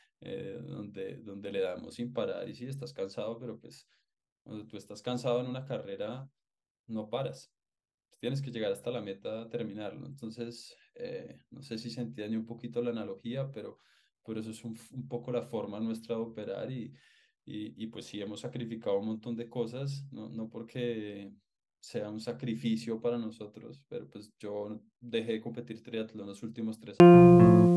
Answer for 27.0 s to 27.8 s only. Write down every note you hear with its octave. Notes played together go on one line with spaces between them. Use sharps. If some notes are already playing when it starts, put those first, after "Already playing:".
Already playing: F3 F4
B1
A2